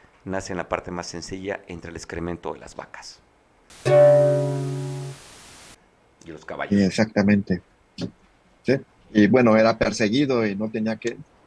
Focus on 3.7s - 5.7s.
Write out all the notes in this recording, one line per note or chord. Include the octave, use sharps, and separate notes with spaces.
C#3 D4 F#4